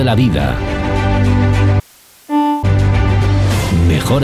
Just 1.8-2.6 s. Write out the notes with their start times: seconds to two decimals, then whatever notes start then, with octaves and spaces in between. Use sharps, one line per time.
2.30 D4